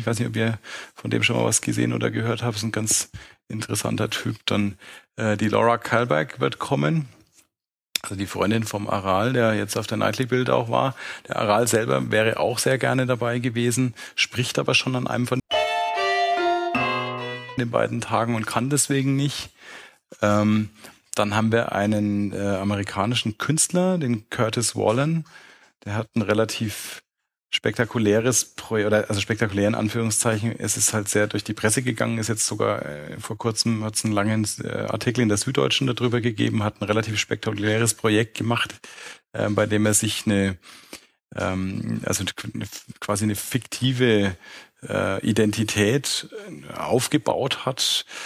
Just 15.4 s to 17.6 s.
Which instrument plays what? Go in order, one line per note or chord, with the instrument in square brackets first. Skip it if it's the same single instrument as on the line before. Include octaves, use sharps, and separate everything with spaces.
[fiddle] A4 A5 [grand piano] D#5 F#7 [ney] F5
[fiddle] G4 D5
[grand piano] F4 [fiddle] A#5
[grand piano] B2 D#6 E7 [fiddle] G#4 C5
[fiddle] B4